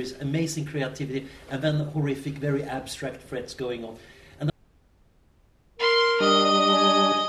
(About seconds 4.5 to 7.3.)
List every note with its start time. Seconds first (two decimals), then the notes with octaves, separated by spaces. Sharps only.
5.79 A#4 C6
6.20 G3 D4 D#5
6.69 G#5